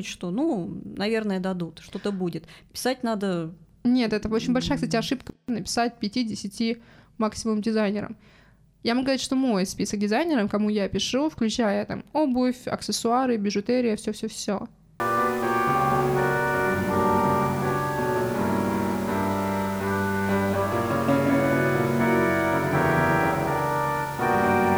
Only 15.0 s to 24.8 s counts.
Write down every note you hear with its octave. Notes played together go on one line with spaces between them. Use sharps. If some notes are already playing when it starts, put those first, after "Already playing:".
Already playing: A#2 A#3 G4 B4 D5
B2 B3
A#2 A#3 G4 C#5 G5
C#2 C#3
B1 B2
F#4 A#4 D5
F#2
G2
A#2
B1 B2 D4 G4 A#4
B2
C#2 C#3
B2 B3 D4 G4 C#5
B1 B2
A#1 A#2
G2 C#4 E4 A#4
G2 D4 A#4 E5
G2 D4 G4 B4
G2 G3
G2 G3 E4 G4 C#5
A#2 A#3
C#3 C#4
C#3 C#4
C#3 C#4 E4 B4 D5 F#5
B2 B3
A#2 A#3
F#2 F#3 E4 A#4 D5 F#5
C#3
D3
E2 E3 G4 A#4 C#5 E5 G5
E2 E3
C#2 C#3
D4 A#4 D5
A#1 A#2 B3 F#4 A#4 D5 G5
G2
F#2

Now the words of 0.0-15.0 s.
что, ну, наверное, дадут, что-то будет. Писать надо Нет, это очень большая, кстати, ошибка написать 5-10 максимум дизайнерам. Я могу сказать, что мой список дизайнеров, кому я пишу, включая там обувь, аксессуары, бижутерия, все, все, все.